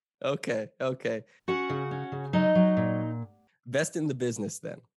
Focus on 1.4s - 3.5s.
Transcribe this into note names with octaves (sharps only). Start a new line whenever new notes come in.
C#4 F#4 F#5
C#3
C#4
C#3
F#3 D#4 D#5
F#3
A#2